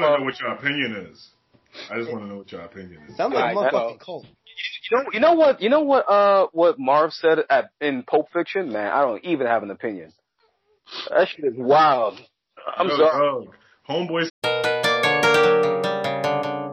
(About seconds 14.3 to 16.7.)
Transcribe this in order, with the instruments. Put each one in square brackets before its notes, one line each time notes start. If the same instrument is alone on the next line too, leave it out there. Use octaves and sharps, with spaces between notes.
[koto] B2 A#4
B2 B4
A#3 D5
D3 C#5
A#3 A#4
G4
F#3
C#3
G3
C#3
D3
D3